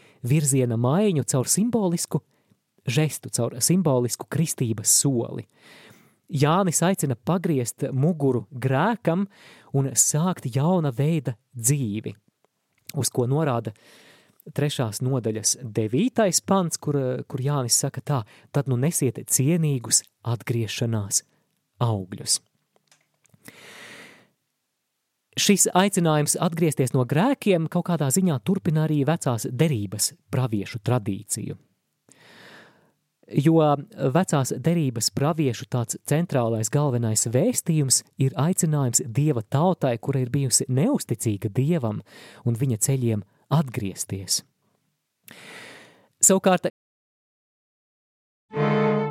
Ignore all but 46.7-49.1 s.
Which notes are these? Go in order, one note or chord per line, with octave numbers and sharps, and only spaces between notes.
D3 D#3 G#3 F4 A4